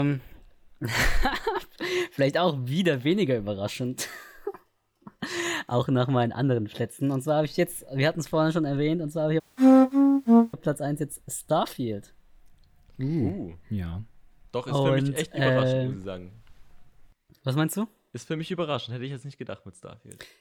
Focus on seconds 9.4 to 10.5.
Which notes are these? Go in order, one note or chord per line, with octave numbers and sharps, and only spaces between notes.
C4
C#4
A#3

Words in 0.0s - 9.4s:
Ähm, vielleicht auch wieder weniger überraschend. auch nach meinen anderen Plätzen. Und zwar habe ich jetzt, wir hatten es vorhin schon erwähnt, und zwar habe ich